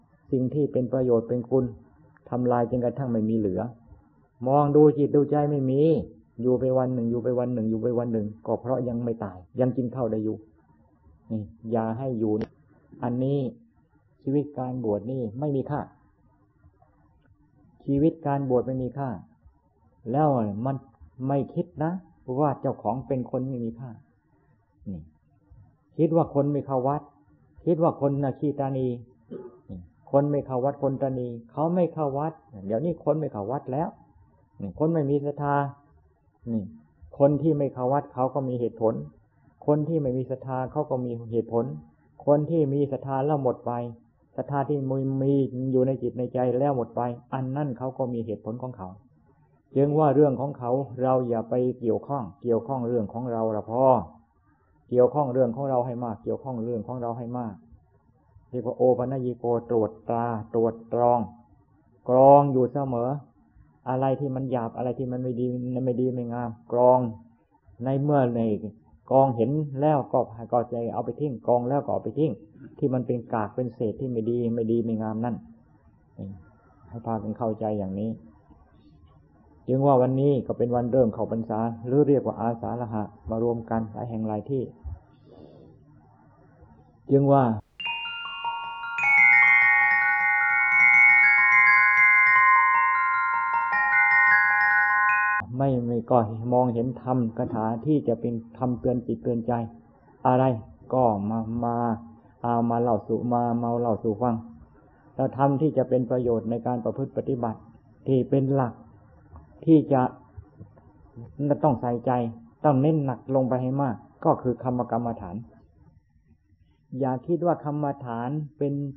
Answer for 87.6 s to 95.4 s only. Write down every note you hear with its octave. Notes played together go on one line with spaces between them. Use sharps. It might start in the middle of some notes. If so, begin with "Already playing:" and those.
F7
A#5 D#7
F6
C#6
A#5
A#5
F6
D#7
G#5 C#7
C7
F#6
A#6
C#6
C7
G#5 A#6
G#5
A#6
F#6
G#5 C7
F6
C#7
C6
C#7
G#5 C7
C#7
G#5
A#6
F6
G#6
C6 A#6
C7
C6
G#6
F#6
F#6 C7
C6
A#6
C6
A#5
A#5
F6
F6
A#5
A#5
G#5 A#6
F#6 C7
C6 A#6
A#6
G#5 G#6
G#5
A#6
F#6
C6
F#6 D#7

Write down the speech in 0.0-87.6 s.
สิ่งที่เป็นประโยชน์เป็นคุณทำลายจนกระทั่งไม่มีเหลือมองดูจิตดูใจไม่มีอยู่ไปวันหนึ่งอยู่ไปวันหนึ่งอยู่ไปวันหนึ่ง ก็เพราะยังไม่ตาย ยังกินข้าวได้อยู่นี่อย่าให้อยู่อันนี้ชีวิตการบวชนี่ไม่มีค่าชีวิตการบวชไม่มีค่าแล้วมันไม่คิดนะว่าเจ้าของเป็นคนไม่มีค่านี่คิดว่าคนไม่เข้าวัดคิดว่าคนนาคีตานีคนไม่เข้าวัดคนตานี เขาไม่เข้าวัดเดี๋ยวนี้คนไม่เข้าวัดแล้วคนไม่มีศรัทธานี่คนที่ไม่เข้าวัดเขาก็มีเหตุผลคนที่ไม่มีศรัทธาเขาก็มีเหตุผลคนที่มีศรัทธาแล้วหมดไปศรัทธาที่มีมีอยู่ในจิตในใจแล้วหมดไปอันนั่นเขาก็มีเหตุผลของเขาจึงว่าเรื่องของเขาเราอย่าไปเกี่ยวข้อง เกี่ยวข้องเรื่องของเราละพอเกี่ยวข้องเรื่องของเราให้มาก เกี่ยวข้องเรื่องของเราให้มากเรียกว่าโอปัญญิโกตรวจตาตรวจตรองกรองอยู่เสมออะไรที่มันหยาบอะไรที่มันไม่ดีไม่ดีไม่งาม กรองในเมื่อในกองเห็นแล้วก็ก็ใจเอาไปทิ้งกองแล้วก็เอาไปทิ้งที่มันเป็นกากเป็นเศษที่ไม่ดีไม่ดีไม่งามนั่นให้พากันเข้าใจอย่างนี้จึงว่าวันนี้ก็เป็นวันเริ่มเข้าพรรษา หรือเรียกว่าอาสาฬหะมารวมกันหลายแห่งหลายที่จึงว่า